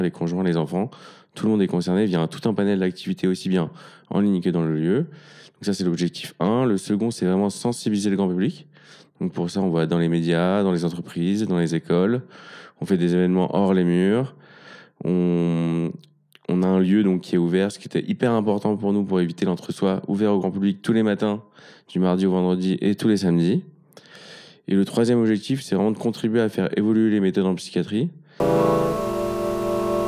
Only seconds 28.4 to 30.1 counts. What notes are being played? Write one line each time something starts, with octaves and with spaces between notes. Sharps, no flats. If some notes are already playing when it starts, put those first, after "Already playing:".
Already playing: C#3 E3 G3
A3
A#2 G3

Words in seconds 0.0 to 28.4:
les conjoints, les enfants. Tout le monde est concerné via tout un panel d'activités aussi bien en ligne que dans le lieu. Donc ça, c'est l'objectif 1. Le second, c'est vraiment sensibiliser le grand public. Donc pour ça, on va dans les médias, dans les entreprises, dans les écoles. On fait des événements hors les murs. On, on a un lieu donc qui est ouvert, ce qui était hyper important pour nous pour éviter l'entre-soi, ouvert au grand public tous les matins, du mardi au vendredi et tous les samedis. Et le troisième objectif, c'est vraiment de contribuer à faire évoluer les méthodes en psychiatrie.